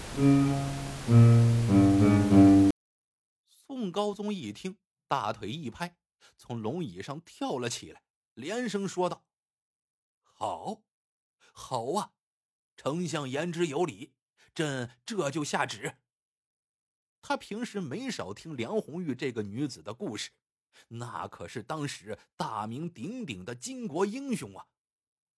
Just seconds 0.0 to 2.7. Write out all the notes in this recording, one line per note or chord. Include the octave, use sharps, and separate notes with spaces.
C#3
A#2
G2
G#2
G2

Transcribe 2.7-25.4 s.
宋高宗一听，大腿一拍，从龙椅上跳了起来，连声说道：“好，好啊！丞相言之有理，朕这就下旨。”他平时没少听梁红玉这个女子的故事，那可是当时大名鼎鼎的巾帼英雄啊！